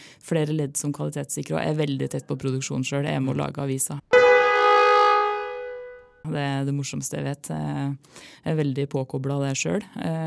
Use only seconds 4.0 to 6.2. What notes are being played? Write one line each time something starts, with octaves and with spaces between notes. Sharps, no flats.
G#4 B4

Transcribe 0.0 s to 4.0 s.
flere ledd som kvalitetssikre og er veldig tett på produksjon sjøl. Jeg må lage avisa.